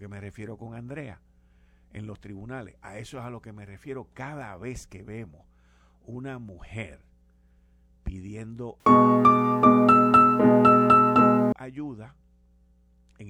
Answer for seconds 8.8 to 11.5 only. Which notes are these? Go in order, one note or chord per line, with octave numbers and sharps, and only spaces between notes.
B2 G#3 C#6
D6
B2 G#3 D6
E6
E6
B2 G#3
E6
E6
B2 G#3 E6